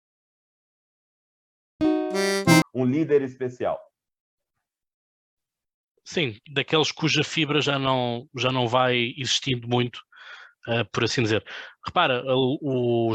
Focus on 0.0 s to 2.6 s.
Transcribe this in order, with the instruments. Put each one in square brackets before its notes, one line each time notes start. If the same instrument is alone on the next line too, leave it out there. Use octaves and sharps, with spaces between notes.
[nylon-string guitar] D#4 F#4
[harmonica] G3
[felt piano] E3 D#4 [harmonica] C4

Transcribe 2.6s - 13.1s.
um líder especial. Sim, daqueles cuja fibra já não, já não vai existindo muito uh, por assim dizer. Repara, o, o,